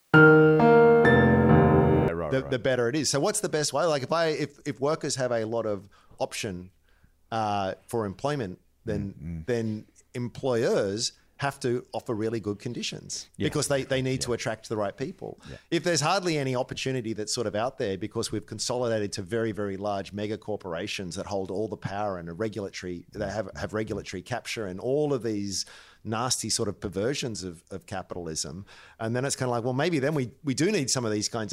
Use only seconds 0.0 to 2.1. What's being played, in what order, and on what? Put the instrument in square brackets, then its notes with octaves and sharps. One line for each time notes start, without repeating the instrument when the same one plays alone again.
[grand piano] D#3 F6
A#3
F1 A6
D#2